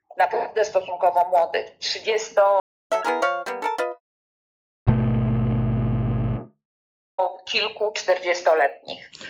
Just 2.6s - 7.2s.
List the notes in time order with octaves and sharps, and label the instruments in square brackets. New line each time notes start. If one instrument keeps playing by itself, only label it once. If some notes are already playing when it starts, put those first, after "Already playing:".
[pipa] F#3 A4 E5
B3 E4 G#4 A#4
F3 C#5 F5
G3 A#3 B3
A4 A#4 A5
F4 B4 D#5
[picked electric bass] G#1 B2 A3